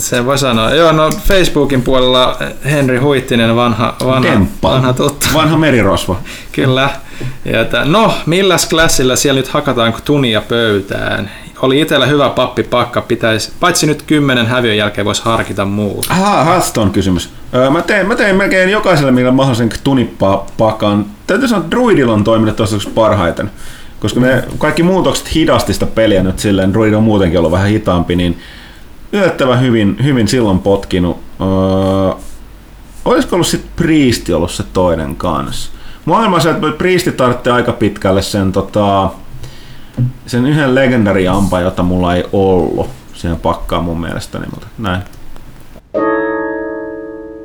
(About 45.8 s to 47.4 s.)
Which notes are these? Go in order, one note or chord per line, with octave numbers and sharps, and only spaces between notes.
D#4 E4 A4 C#5 D#5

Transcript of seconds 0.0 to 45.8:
Se voi sanoa. Joo, no Facebookin puolella Henri Huittinen, vanha, vanha, Demppa. vanha. Vanha merirosvo. Kyllä. Ja että, no, milläs klassilla siellä nyt hakataan tunia pöytään? Oli itsellä hyvä pappi pakka, pitäisi, paitsi nyt kymmenen häviön jälkeen voisi harkita muuta. Aha, Hearthstone kysymys. Öö, mä, tein, mä tein melkein jokaiselle, millä mahdollisen tunippaa pakan. Täytyy sanoa, että Druidilla on toiminut toistaiseksi parhaiten. Koska ne kaikki muutokset hidasti sitä peliä nyt silleen, Druid on muutenkin ollut vähän hitaampi, niin yllättävän hyvin, hyvin silloin potkinut. Öö, olisiko ollut sitten Priesti ollut se toinen kanssa? Maailma se, että Priesti tarvitsee aika pitkälle sen, tota, sen yhden legendariampa, jota mulla ei ollut siihen pakkaan mun mielestäni, mutta näin.